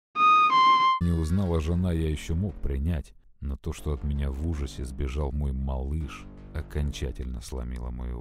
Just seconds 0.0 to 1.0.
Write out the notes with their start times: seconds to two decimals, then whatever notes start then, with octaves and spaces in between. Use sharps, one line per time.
0.17 D#6
0.53 C6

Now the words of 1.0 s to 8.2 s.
не узнала жена, я еще мог принять, но то, что от меня в ужасе сбежал мой малыш, окончательно сломило мою